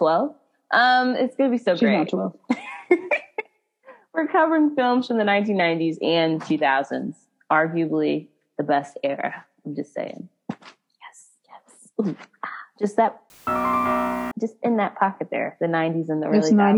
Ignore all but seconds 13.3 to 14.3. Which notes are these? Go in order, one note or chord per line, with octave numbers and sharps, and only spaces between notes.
B1 E6
D6
C6
D6
B1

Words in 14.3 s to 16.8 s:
just in that pocket there, the 90s and the early. It's not